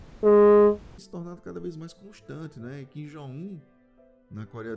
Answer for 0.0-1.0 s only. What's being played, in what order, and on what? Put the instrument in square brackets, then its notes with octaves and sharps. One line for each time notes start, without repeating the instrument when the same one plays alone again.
[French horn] G#3